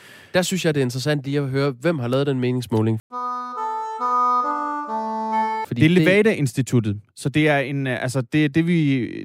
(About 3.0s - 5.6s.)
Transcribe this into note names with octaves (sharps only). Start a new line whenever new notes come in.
B3
A4
B3
D4
A3
A4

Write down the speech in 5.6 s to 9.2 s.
Fordi det er Levada-instituttet, så det er en, øh, altså det, det, vi,